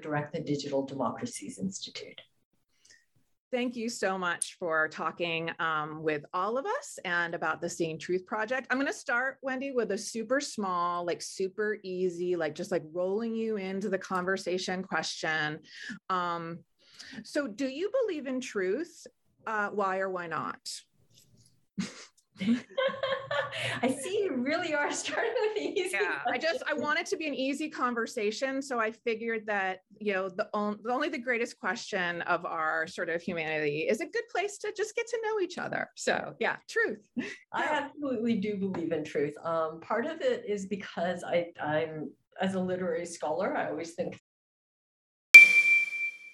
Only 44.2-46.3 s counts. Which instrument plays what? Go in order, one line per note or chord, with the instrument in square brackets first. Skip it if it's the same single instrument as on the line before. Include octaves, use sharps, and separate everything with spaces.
[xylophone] D7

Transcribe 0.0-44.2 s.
direct the Digital Democracies Institute. Thank you so much for talking um, with all of us and about the Seeing Truth Project. I'm going to start, Wendy, with a super small, like super easy, like just like rolling you into the conversation question. Um, so, do you believe in truth? Uh, why or why not? I see you really are starting with easy. Yeah, I just I want it to be an easy conversation, so I figured that you know the, on, only the greatest question of our sort of humanity is a good place to just get to know each other. So yeah, truth. I absolutely do believe in truth. Um, part of it is because I I'm as a literary scholar, I always think